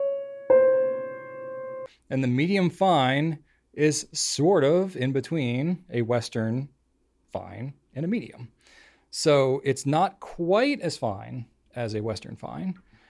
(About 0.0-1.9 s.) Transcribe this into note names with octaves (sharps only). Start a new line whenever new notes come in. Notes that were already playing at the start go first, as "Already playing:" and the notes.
Already playing: C#5
C5